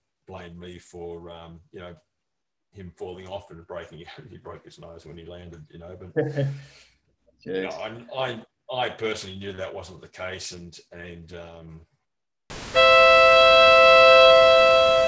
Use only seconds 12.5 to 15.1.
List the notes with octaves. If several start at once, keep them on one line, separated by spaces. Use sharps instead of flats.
C5 E5